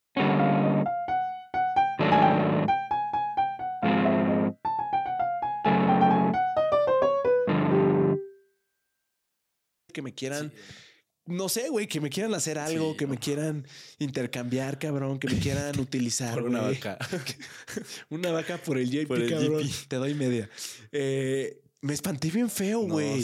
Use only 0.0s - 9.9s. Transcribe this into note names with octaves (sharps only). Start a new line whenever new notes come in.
D3 G3 A#3 C#4 F#5
F5
D#5
F5
F#5
F#5
G5
G#2 D#3 F#3 A3 D4
G#5
G5
G5
G#5
G#5
G5
F#5
G#2 F3 G#3 C4 F5
E5
D#5
A5
G#5
G5
F#5
F5
G#5
F#2 C#3 F#3 A3 G#5
G5
G5
G#5
F#5
D#5
D5
C5
C#5
B4
G2 D3 F3
G4
G4